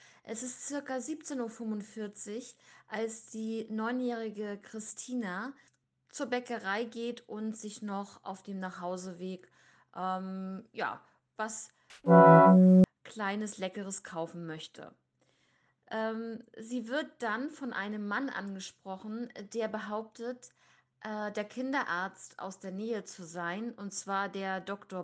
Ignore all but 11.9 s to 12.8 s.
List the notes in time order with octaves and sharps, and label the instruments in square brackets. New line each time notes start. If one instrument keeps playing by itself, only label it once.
[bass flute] F3 [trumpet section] C#4 F#4 B4 E5
[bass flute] E3
F#3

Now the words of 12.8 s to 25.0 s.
Kleines, Leckeres kaufen möchte. Ähm, sie wird dann von einem Mann angesprochen, der behauptet, äh, der Kinderarzt aus der Nähe zu sein, und zwar der Dr.